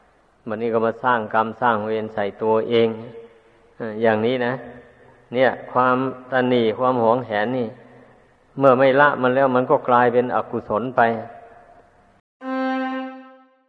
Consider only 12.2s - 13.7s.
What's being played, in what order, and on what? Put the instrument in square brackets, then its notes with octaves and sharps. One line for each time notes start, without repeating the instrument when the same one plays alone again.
[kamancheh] C4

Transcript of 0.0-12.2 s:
มันนี้ก็มาสร้างกรรมสร้างเวรใส่ตัวเองอย่างนี้นะเนี่ย ความตนีความหวงแหนนี่เมื่อไม่ละมันแล้วมันก็กลายเป็นอกุศลไป